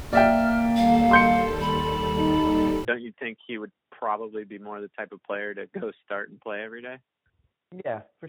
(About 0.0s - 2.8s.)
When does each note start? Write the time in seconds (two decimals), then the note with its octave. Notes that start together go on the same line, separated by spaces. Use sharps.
0.13 A#3 D5 E5 G5 F6
0.76 D#2 G3 A4 F5
1.11 C6 G6 C#7
1.61 B5
2.16 D#4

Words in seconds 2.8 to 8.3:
don't you think he would probably be more the type of player to go start and play every day? Yeah, for